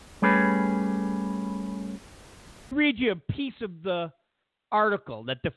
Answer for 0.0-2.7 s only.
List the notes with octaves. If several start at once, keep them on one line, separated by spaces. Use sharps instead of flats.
G3 A3 C#4 G#4 B4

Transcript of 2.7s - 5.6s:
read you a piece of the article that the